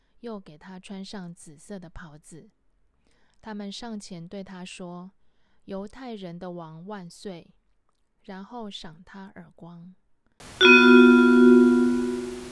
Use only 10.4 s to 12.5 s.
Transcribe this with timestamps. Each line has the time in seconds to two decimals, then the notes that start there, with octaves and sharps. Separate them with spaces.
10.61 B3 F4 F#4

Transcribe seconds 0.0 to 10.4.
又给他穿上紫色的袍子。他们上前对他说：“犹太人的王万岁！”然后赏他耳光。